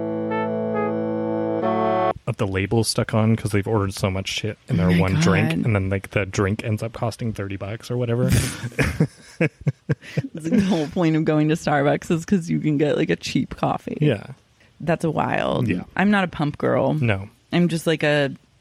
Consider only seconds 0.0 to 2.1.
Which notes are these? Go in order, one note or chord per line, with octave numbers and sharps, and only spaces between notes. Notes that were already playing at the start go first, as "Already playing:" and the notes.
Already playing: A2 E3 A3
A4
G#4
A2 F#3 A3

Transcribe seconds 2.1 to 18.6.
of the labels stuck on because they've ordered so much shit in oh their Oh one drink, and then like the drink ends up costing thirty bucks or whatever. The whole point of going to Starbucks is because you can get like a cheap coffee. yeah. That's a wild. Yeah. I'm not a pump girl. No. I'm just like a